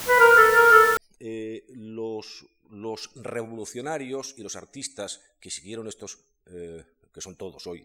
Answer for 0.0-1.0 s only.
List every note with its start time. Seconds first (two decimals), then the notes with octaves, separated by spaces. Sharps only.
0.09 B4
0.20 A#4
0.37 A4
0.55 A#4
0.72 A4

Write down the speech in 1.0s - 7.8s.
eh, los, los, revolucionarios y los artistas que siguieron estos, eh, que son todos hoy,